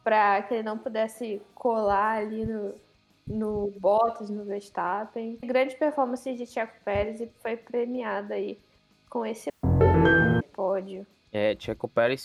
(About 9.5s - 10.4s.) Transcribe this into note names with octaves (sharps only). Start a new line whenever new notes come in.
F1
A4
E3
G6
A#2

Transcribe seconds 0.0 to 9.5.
para que ele não pudesse colar ali no, no Bottas, no Verstappen. Grande performance de Tiago Pérez e foi premiado aí com esse